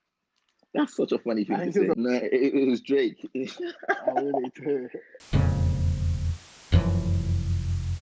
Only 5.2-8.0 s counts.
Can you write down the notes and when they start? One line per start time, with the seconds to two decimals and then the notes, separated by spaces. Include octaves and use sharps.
5.33 E1 F2 A#2 C#3
6.72 F1 F#2 E3 F3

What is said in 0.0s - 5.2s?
That's such a funny thing I to say. it No, it, it was Drake. I really do.